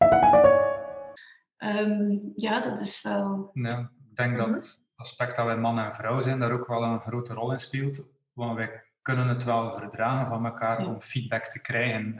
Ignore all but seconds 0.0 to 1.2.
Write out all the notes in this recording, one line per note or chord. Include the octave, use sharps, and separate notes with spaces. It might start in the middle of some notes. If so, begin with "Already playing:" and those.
E5
F#5
G#5
D5
C#5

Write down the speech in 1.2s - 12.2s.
Ehm, ja, dat is wel... Ja, ik denk dat mhm. het aspect dat wij man en vrouw zijn daar ook wel een grote rol in speelt. Want wij kunnen het wel verdragen van elkaar om feedback te krijgen.